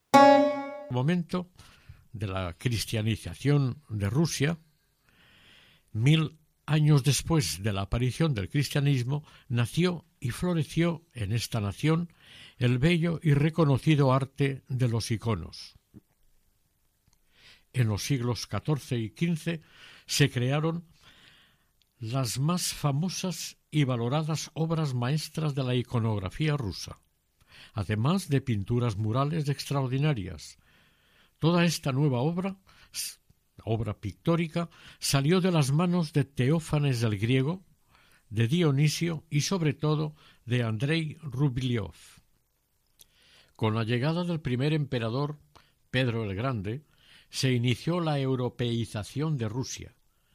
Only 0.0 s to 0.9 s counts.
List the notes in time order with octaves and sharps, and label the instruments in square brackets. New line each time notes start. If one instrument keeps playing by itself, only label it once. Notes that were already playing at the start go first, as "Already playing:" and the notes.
[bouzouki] C#4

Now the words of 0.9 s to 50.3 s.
momento, de la cristianización de Rusia, mil años después de la aparición del cristianismo, nació y floreció en esta nación el bello y reconocido arte de los iconos. En los siglos XIV y XV se crearon las más famosas y valoradas obras maestras de la iconografía rusa, además de pinturas murales extraordinarias. Toda esta nueva obra, obra pictórica, salió de las manos de Teófanes el griego, de Dionisio y sobre todo de Andrei Rubliov. Con la llegada del primer emperador, Pedro el Grande, se inició la europeización de Rusia,